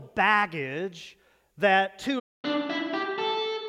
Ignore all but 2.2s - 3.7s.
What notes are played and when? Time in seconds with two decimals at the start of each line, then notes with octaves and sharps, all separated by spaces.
2.45 D4
2.70 E4
2.94 G4
3.18 A4